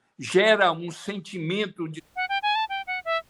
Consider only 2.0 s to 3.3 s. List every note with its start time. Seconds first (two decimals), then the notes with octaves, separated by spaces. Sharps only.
2.16 F#5
2.29 G5
2.42 G#5
2.55 A5
2.69 G5
2.87 F#5
3.05 E5